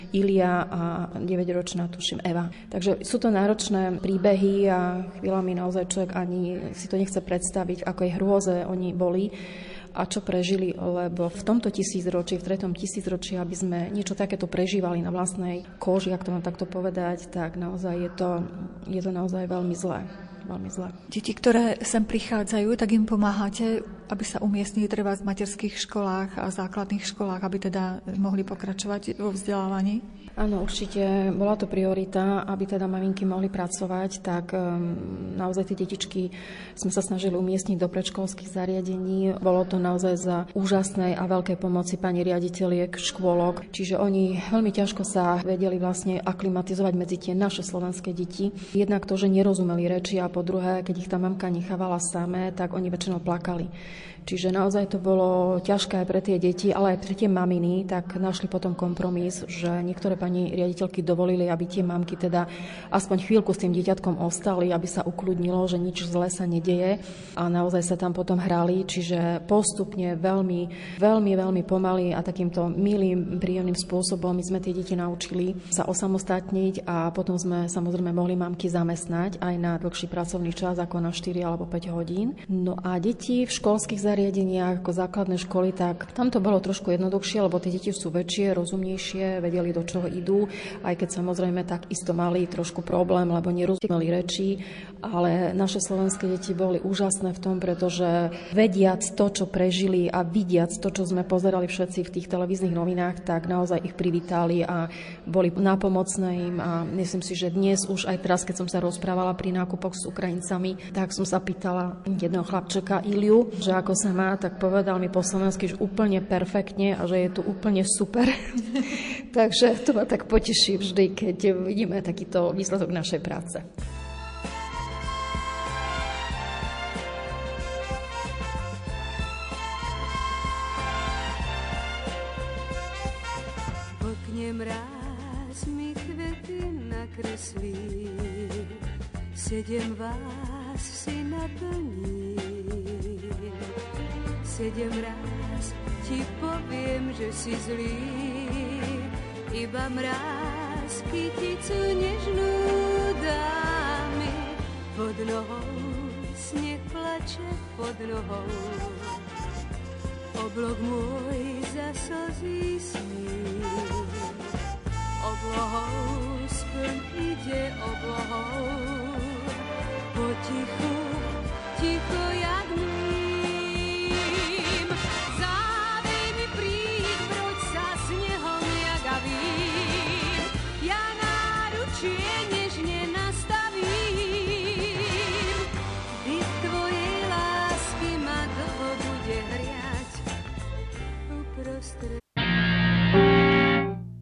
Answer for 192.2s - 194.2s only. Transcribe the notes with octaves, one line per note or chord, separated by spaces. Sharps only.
A#1 A#3 D#4
G3 C#4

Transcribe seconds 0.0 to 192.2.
Ilia a 9-ročná, tuším, Eva. Takže sú to náročné príbehy a chvíľami naozaj človek ani si to nechce predstaviť, ako je hrôze oni boli a čo prežili, lebo v tomto tisícročí, v tretom tisícročí, aby sme niečo takéto prežívali na vlastnej koži, ak to mám takto povedať, tak naozaj je to, je to naozaj veľmi zlé veľmi zle. Deti, ktoré sem prichádzajú, tak im pomáhate, aby sa umiestnili treba v materských školách a základných školách, aby teda mohli pokračovať vo vzdelávaní? Áno, určite bola to priorita, aby teda maminky mohli pracovať, tak um, naozaj tie detičky sme sa snažili umiestniť do predškolských zariadení. Bolo to naozaj za úžasnej a veľkej pomoci pani riaditeľiek škôlok, čiže oni veľmi ťažko sa vedeli vlastne aklimatizovať medzi tie naše slovenské deti. Jednak to, že nerozumeli reči a po druhé, keď ich tá mamka nechávala samé, tak oni väčšinou plakali. Čiže naozaj to bolo ťažké aj pre tie deti, ale aj pre tie maminy, tak našli potom kompromis, že niektoré pani riaditeľky dovolili, aby tie mamky teda aspoň chvíľku s tým dieťatkom ostali, aby sa ukludnilo, že nič zle sa nedeje a naozaj sa tam potom hrali, čiže postupne veľmi, veľmi, veľmi pomaly a takýmto milým, príjemným spôsobom my sme tie deti naučili sa osamostatniť a potom sme samozrejme mohli mamky zamestnať aj na dlhší pracovný čas ako na 4 alebo 5 hodín. No a deti v školských zariadeniach ako základné školy, tak tam to bolo trošku jednoduchšie, lebo tie deti sú väčšie, rozumnejšie, vedeli do čoho idú, aj keď samozrejme tak isto mali trošku problém, lebo nerozumeli reči, ale naše slovenské deti boli úžasné v tom, pretože vediac to, čo prežili a vidiac to, čo sme pozerali všetci v tých televíznych novinách, tak naozaj ich privítali a boli nápomocné im a myslím si, že dnes už aj teraz, keď som sa rozprávala pri nákupoch s Ukrajincami, tak som sa pýtala jedného chlapčeka Iliu, že ako sa má, tak povedal mi po slovensky, že úplne perfektne a že je tu úplne super. Takže to ma tak poteší vždy, keď vidíme takýto výsledok našej práce. nakreslí, sedem vás si naplní. Sedem raz ti poviem, že si zlý, iba mráz kyticu nežnú dámy. Pod nohou sneh plače pod nohou, oblok môj za slzí sní oblohou, splň ide oblohou. Potichu, ticho jak mým.